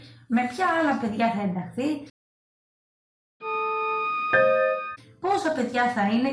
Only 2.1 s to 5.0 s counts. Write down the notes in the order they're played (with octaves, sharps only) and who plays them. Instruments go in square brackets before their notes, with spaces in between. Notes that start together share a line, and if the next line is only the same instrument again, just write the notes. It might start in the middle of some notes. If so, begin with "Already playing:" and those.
[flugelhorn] A4 [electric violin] D#6
[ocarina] C5 [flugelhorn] D#5 [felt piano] G6 A6